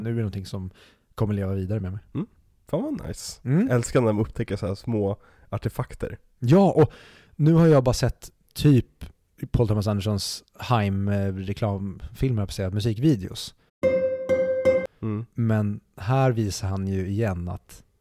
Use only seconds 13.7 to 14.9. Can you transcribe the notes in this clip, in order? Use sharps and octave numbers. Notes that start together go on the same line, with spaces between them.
C5
C5
C5